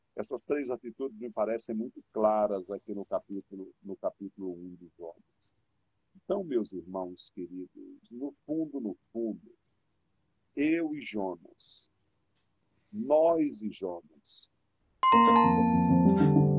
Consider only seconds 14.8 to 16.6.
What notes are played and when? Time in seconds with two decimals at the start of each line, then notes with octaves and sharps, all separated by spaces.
15.03 C6
15.12 A#3 A#5
15.27 A#3
15.36 A5
15.44 F2
15.58 A#3
15.74 F2
15.89 F2
16.05 G3
16.20 D3
16.36 D3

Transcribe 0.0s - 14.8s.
essas três atitudes me parecem muito claras aqui no capítulo, no capítulo 1 de Jonas. Então, meus irmãos queridos, no fundo, no fundo, eu e Jonas, nós e Jonas,